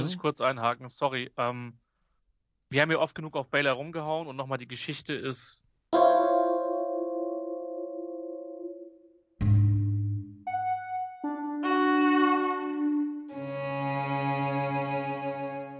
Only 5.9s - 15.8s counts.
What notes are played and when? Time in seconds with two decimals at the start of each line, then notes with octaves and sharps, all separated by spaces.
5.93 E4 F4 C5 C#5
9.41 G#2 D4
10.47 F#5
11.24 D4
11.63 F#4
13.34 C#3 C#4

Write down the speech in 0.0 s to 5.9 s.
muss ich kurz einhaken, sorry. Ähm, wir haben ja oft genug auf Baylor rumgehauen und nochmal die Geschichte ist,